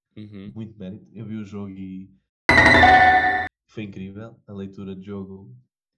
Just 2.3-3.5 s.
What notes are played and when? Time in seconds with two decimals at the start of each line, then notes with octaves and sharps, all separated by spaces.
2.49 B6
2.58 A#6
2.66 B6
2.74 A6
2.83 F#5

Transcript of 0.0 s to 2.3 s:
Uhum. muito mérito. Eu vi o jogo e